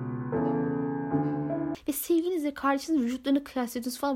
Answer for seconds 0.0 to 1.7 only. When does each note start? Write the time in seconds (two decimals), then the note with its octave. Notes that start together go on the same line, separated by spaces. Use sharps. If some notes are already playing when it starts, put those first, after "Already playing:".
Already playing: C#2 B2
0.32 E2 C#3 E3 A4
1.10 D2 D3
1.50 E4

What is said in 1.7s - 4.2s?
Ve sevgilinizle kardeşinizin vücutlarını kıyaslıyorsunuz falan.